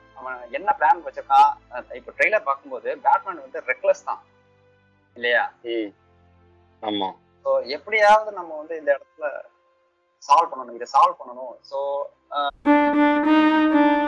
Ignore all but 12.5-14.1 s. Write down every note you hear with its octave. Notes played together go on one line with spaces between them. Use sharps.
D4
D4
D#4
D4